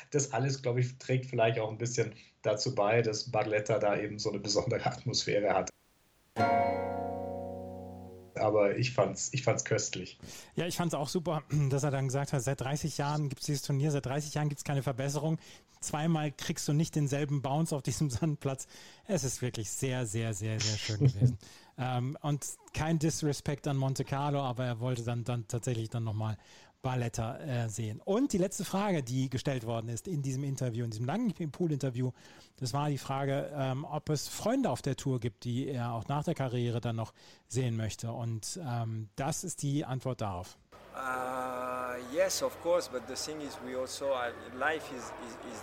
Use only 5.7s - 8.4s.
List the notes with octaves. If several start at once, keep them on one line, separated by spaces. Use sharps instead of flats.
F#2 A#3 B3 C#4 F5